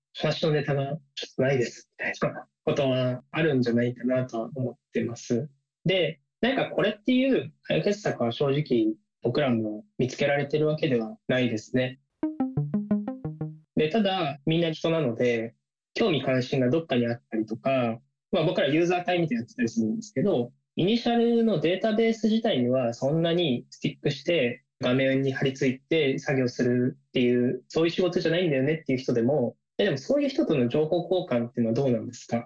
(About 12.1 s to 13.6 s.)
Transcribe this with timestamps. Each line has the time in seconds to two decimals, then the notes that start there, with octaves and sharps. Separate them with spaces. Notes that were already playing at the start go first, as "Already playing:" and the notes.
12.23 D#4
12.40 C4
12.57 D3
12.74 G#3
12.91 G#3
13.08 C4
13.25 D#3
13.41 D#3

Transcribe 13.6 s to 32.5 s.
で、ただみんな人なので、興味関心がどっかにあったりとか、まあ僕らユーザー会みたいなやってたりするんですけど、イニシャルのデータベース自体にはそんなにスティックして画面に貼り付いて作業するっていう、そういう仕事じゃないんだよねっていう人でも、でもそういう人との情報交換っていうのはどうなんですか？